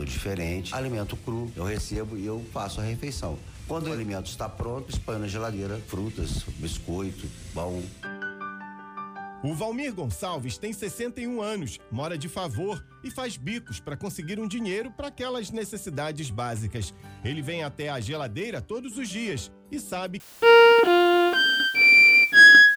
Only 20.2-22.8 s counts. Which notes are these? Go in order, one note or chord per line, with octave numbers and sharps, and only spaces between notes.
A#4
F4
G6
D7
G#6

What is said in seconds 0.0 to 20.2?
diferente. Alimento cru, eu recebo e eu faço a refeição. Quando o alimento está pronto, exponho na geladeira frutas, biscoito, pão. O Valmir Gonçalves tem 61 anos, mora de favor e faz bicos para conseguir um dinheiro para aquelas necessidades básicas. Ele vem até a geladeira todos os dias e sabe